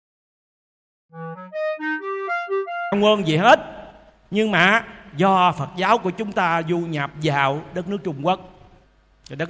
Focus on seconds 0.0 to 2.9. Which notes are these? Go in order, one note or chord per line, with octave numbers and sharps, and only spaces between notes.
E3
F#3
D#5
D#4
G4
F5
G4
F5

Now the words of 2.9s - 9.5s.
nguồn gì hết nhưng mà do phật giáo của chúng ta du nhập vào đất nước trung quốc. Đất